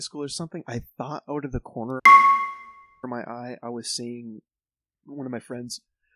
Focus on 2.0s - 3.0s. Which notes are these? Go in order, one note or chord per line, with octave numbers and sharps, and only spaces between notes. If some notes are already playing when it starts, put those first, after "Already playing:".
C#6 C7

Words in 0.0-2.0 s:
school or something. I thought out of the corner